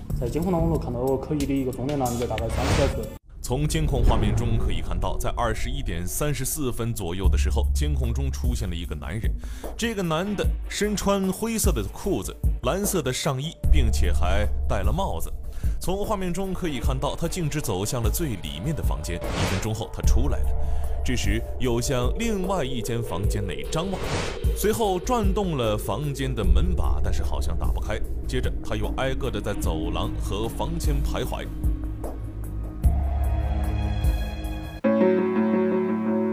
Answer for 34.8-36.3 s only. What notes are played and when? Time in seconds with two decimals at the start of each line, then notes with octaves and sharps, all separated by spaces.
34.84 A2 C#4
35.01 F#3
35.18 F#3
35.36 A2
35.53 F#3
35.72 F#3
35.89 A2
36.06 A2